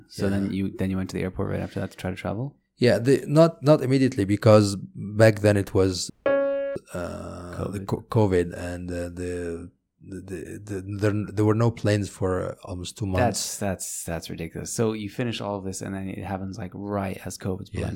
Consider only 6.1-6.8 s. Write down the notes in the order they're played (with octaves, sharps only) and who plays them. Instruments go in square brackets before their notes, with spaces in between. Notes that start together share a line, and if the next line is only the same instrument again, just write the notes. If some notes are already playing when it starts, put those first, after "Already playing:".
[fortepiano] C#4